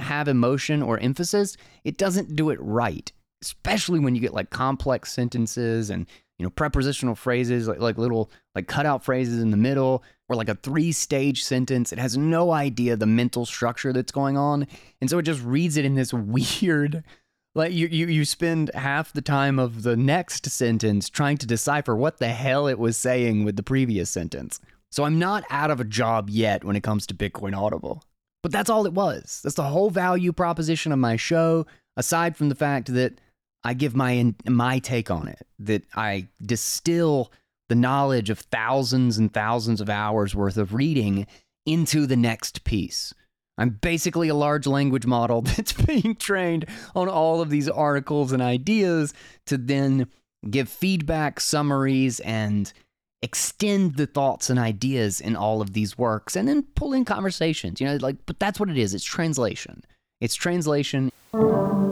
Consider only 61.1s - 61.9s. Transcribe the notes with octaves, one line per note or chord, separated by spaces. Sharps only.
A3
D3
G3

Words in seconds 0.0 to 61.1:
have emotion or emphasis, it doesn't do it right. Especially when you get like complex sentences and you know prepositional phrases like like little like cutout phrases in the middle or like a three stage sentence. It has no idea the mental structure that's going on, and so it just reads it in this weird Like you, you, you spend half the time of the next sentence trying to decipher what the hell it was saying with the previous sentence. So I'm not out of a job yet when it comes to Bitcoin Audible. But that's all it was. That's the whole value proposition of my show, aside from the fact that I give my my take on it, that I distill the knowledge of thousands and thousands of hours worth of reading into the next piece. I'm basically a large language model that's being trained on all of these articles and ideas to then give feedback, summaries, and extend the thoughts and ideas in all of these works and then pull in conversations. You know, like, but that's what it is it's translation. It's translation